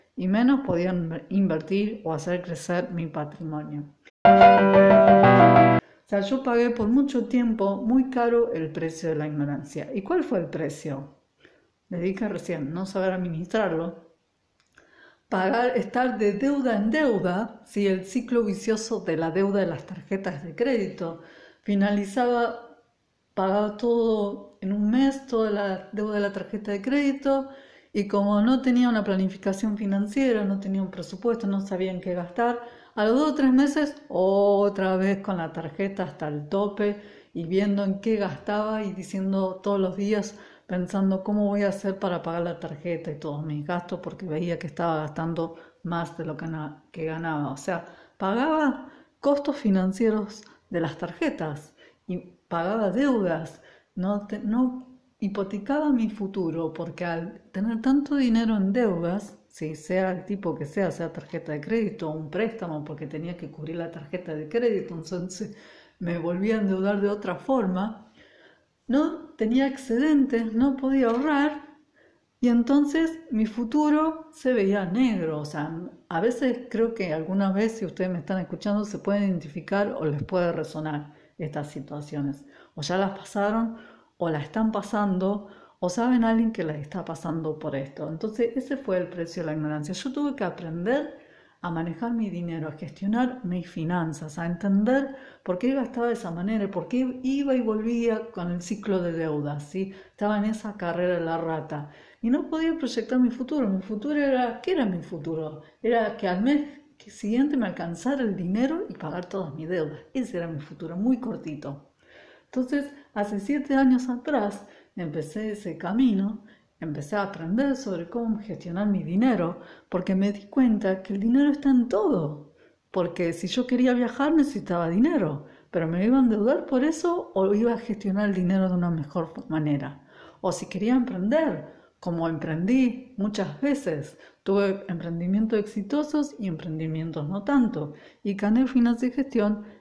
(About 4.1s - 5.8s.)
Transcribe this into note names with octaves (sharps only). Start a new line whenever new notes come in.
G3 F5
B4 F5
G3
G3 D5
G3 E5
G3 F5
B2 G5
E4 F5
E4 F5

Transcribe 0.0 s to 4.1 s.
y menos podía invertir o hacer crecer mi patrimonio.